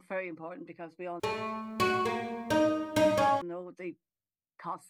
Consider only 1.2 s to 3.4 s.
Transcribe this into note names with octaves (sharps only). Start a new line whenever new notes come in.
A3
F#4
A#3
D#4
D#4
C#4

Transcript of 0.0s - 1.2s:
very important because we all